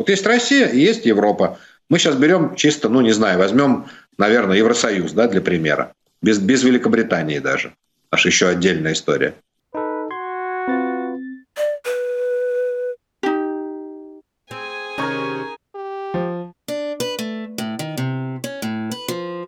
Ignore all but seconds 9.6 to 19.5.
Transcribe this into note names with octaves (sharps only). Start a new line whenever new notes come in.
D#4 A4 B4
F#4 C6 G#6
C4 F4 B4 A6
D5
B4
D#4 G4
C4 G#4 G#5
C3 D#3 C#4 D#4 A#4 C#6 G#6
G4
F3
D4
B4
A3
A2
D#3
C3
C#4
A2
B4
F3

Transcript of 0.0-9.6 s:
Вот есть Россия и есть Европа. Мы сейчас берем чисто, ну не знаю, возьмем, наверное, Евросоюз, да, для примера. Без, без Великобритании даже. Аж еще отдельная история.